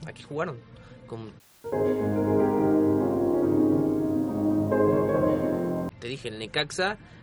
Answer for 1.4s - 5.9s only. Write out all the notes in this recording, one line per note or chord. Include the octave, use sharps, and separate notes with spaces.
A#4
G#1 G#4 C5
G#2
A#4
G#1 G#4
G4 A#4
D#3 D#4 G4
G#1
C#4 F4
G#2
C#4
G#1 D#4
D#3
G#1
G#2 D#4
D#4
G#1
G#4 C5
D#3
A#4 C#5
C#5
F1 C5 D#5
F2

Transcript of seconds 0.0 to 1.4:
Aquí jugaron. Como